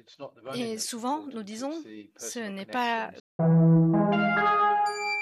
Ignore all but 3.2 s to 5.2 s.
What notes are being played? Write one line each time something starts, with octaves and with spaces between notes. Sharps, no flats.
E3
G#3
F5
G#4
D7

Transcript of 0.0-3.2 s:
Et souvent, nous disons, ce n'est pas